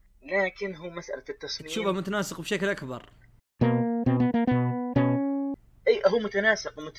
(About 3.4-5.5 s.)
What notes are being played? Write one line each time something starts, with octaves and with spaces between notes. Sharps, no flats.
B2 A#3
B2 C4
B3
A#3
B2 B3
B2 C#4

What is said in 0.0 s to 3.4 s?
لكن هو مسألة التصميم تشوفه متناسق بشكل أكبر